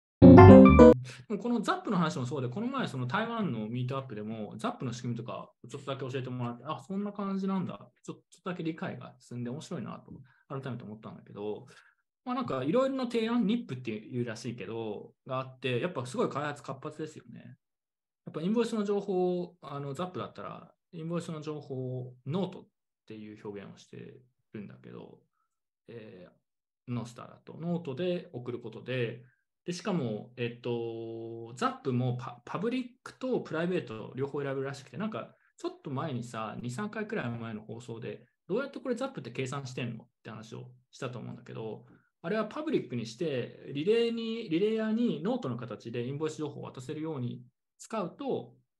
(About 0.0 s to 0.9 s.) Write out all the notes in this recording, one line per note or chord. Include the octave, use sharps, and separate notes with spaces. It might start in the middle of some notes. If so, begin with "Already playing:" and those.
F#2 B2 F3 C4 C#4
G1 F#4 F5 A5 C6
G3 C4 C5
D2 D6
A#3 D#4 B4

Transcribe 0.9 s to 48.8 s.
うんこの ZAP の話もそうで、この前その台湾のミートアップでも ZAP の仕組みとかちょっとだけ教えてもらって、あ、そんな感じなんだ。ちょっとだけ理解が進んで面白いなと改めて思ったんだけど、まあなんかいろいろな提案、NIP っていうらしいけど、があって、やっぱすごい開発活発ですよね。やっぱインボイスの情報、あの ZAP だったら、インボイスの情報をノートっ ていう表現をしてるんだけど、えーノースターだと、ノートで送ることで、で、しかも、えっと、 zap もパブリックとプライベート両方選べるらしくて、なんか、ちょっと前にさ、2、3回くらい前の放送で、どうやってこれ zap って計算してんのって話をしたと思うんだけど、あれはパブリックにして、リレーに、 relayer にノートの形でインボイス情報を渡せるように 使うと、